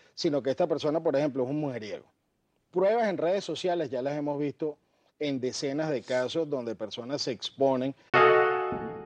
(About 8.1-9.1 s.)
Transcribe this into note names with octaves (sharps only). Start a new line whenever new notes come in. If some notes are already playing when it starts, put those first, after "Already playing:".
F#4 A4 D#5 F5 F#5 G#5